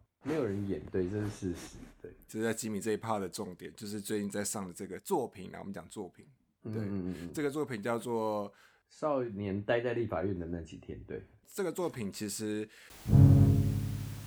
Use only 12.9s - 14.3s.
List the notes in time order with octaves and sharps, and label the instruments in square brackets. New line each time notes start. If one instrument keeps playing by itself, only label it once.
[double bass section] G#1 F#2 C#3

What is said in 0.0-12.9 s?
没有人演，对，这是事实，对，这是在吉米这一 part 的重点，就是最近在上的这个作品啊，我们讲作品，对，嗯嗯这个作品叫做《少年待在立法院的那几天》，对，这个作品其实。